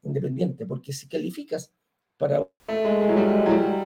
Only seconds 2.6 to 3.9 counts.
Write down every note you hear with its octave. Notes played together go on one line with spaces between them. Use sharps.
A3
G#3
G#3
F#3
G3
G#3
F#3
G3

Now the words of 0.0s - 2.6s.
independiente? Porque si calificas para